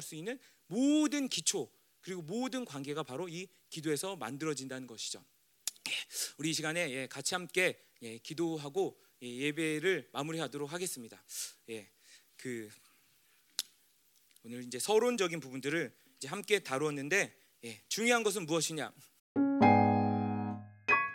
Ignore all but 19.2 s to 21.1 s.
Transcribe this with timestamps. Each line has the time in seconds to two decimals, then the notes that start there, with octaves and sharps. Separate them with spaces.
19.36 C#4
19.61 G#2 B3 D5 G5 G#5 C7
20.88 C#6 G#6 B6 D#7